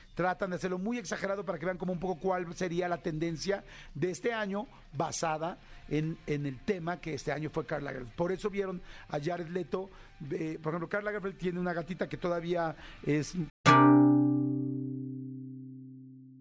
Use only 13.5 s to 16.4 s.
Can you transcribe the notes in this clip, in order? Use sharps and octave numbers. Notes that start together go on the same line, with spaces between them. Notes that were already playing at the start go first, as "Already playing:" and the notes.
C3 D4 G4 A#4 D5 G#5